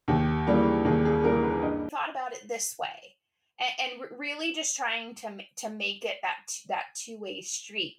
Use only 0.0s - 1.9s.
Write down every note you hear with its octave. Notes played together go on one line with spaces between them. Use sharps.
D#2 G4
C#3 E3 G3 A#3
D#2 G#4
G#4
C#3 E3 G3 A#3 A#4
B4
G2 D#5